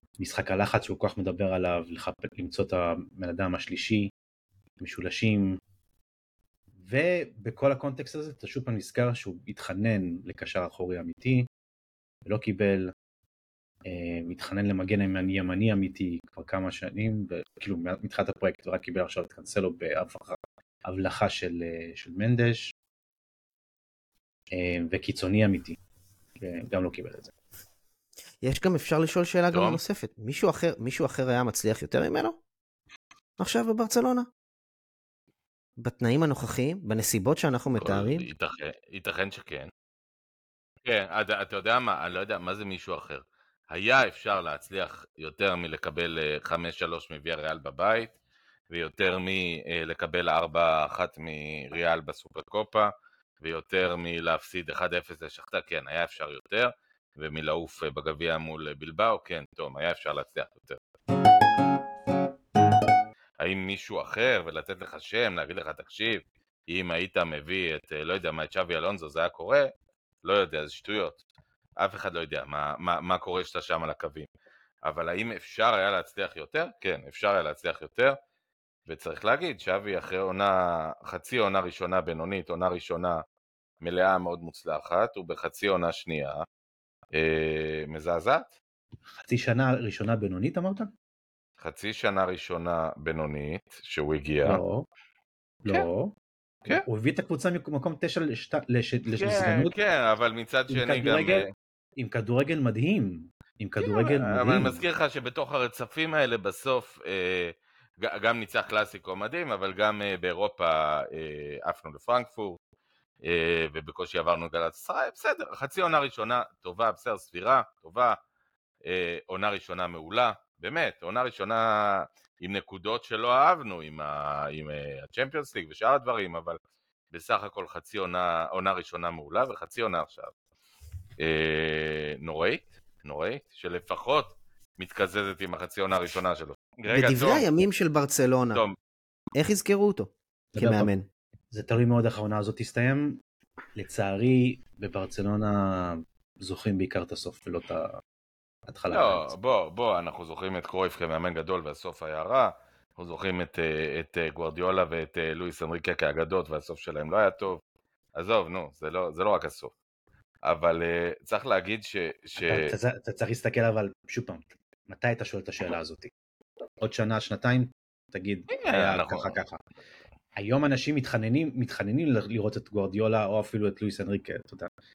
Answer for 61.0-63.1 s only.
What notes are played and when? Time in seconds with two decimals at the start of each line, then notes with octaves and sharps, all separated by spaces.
61.08 C#3 F#3 C#4
61.25 F#5
61.41 G#5
61.57 C#3 F#3 C#4
62.07 C#3 F#3 C#4
62.55 G#2 D#3 G#3 F#5
62.72 F#5
62.82 D#5
62.88 F#5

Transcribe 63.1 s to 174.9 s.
האם מישהו אחר ולתת לך שם, להגיד לך, תקשיב, אם היית מביא את, אה, לא יודע מה, את שווי אלונזו, זה היה קורה? לא יודע, זה שטויות. אף אחד לא יודע מה, מה, מה קורה שאתה שם על הקווים. אבל האם אפשר היה להצליח יותר? כן, אפשר היה להצליח יותר. וצריך להגיד, שווי אחרי עונה, חצי עונה ראשונה בינונית, עונה ראשונה מלאה מאוד מוצלחת, הוא בחצי עונה שנייה, אה, מזעזעת. חצי שנה ראשונה בינונית אמרת? חצי שנה ראשונה בינונית, שהוא הגיע. לא. כן. לא. כן. הוא הביא את הקבוצה ממקום תשע לשת- לש- כן, כן, אבל מצד שני גם... אה, עם כדורגל מדהים. עם כדורגל אבל אני מדהים. מזכיר לך שבתוך הרצפים האלה בסוף אה, גם ניצח קלאסיקו מדהים, אבל גם אה, באירופה אה, עפנו לפרנקפורט, ובקושי עברנו גלת ישראל, בסדר, חצי עונה ראשונה טובה, בסדר, סבירה, טובה, אה, עונה ראשונה מעולה, באמת, עונה ראשונה עם נקודות שלא אהבנו, עם, אה, הצ'מפיונס ליג ושאר הדברים, אבל בסך הכל חצי עונה, עונה ראשונה מעולה וחצי עונה עכשיו. אה, נוראית, נוראית, שלפחות מתקזזת עם החצי עונה הראשונה שלו. בדברי הימים של ברצלונה, איך יזכרו אותו כמאמן? זה תלוי מאוד איך העונה הזאת תסתיים. לצערי בברצלונה זוכרים בעיקר את הסוף ולא את ההתחלה. לא, בוא, בוא, אנחנו זוכרים את קרויף כמאמן גדול והסוף היה רע, אנחנו זוכרים את, אה, את אה, גוורדיולה ואת אה, לואיס אנריקה כאגדות והסוף שלהם לא היה טוב. עזוב, נו, זה לא, זה לא רק הסוף. אבל אה, צריך להגיד ש... ש... אתה, אתה, אתה צריך להסתכל אבל שוב פעם מתי אתה שואל את השאלה הזאת עוד שנה שנתיים תגיד היה אנחנו- ככה ככה. היום אנשים מתחננים מתחננים לראות את גוארדיולה או אפילו את לואיס אנריקה אתה יודע.